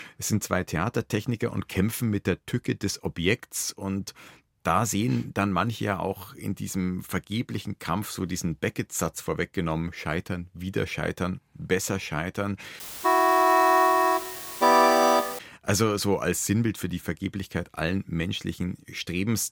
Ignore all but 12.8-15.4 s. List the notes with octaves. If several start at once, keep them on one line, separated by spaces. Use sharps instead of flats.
E4 F#4
B3 E4 G4 D5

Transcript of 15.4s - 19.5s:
Also so als Sinnbild für die Vergeblichkeit allen menschlichen Strebens.